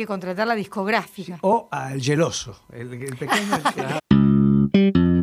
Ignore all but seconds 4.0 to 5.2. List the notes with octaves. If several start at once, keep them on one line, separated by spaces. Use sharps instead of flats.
C#2
G3
F2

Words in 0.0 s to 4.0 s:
que contratar la discográfica. O al geloso, el, pequeño